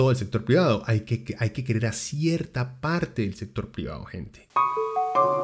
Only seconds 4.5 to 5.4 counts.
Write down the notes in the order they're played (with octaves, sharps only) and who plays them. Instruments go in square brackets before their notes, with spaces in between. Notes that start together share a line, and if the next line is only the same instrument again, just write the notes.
[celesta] B5 [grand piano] C#6 D#6
[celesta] A4
F#5
[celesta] C#5 [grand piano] C6 D6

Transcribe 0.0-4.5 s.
todo el sector privado. Hay que, hay que querer a cierta parte del sector privado, gente.